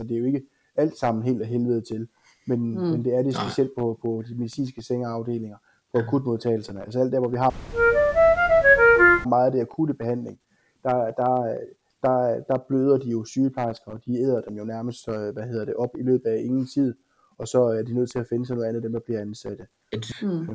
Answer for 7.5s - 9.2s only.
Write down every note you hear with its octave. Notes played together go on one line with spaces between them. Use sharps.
A#4
D5
E5
F5
E5
C#5
A#4
F4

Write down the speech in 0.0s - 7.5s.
det er jo ikke alt sammen helt af helvede til, men, mm. men det er det specielt på, på de medicinske sengeafdelinger på akutmodtagelserne. Altså alt der, hvor vi har